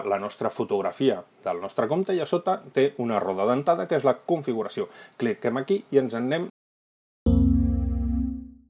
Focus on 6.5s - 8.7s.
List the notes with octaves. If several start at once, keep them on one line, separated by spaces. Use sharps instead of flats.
C2 F2 A#3 C4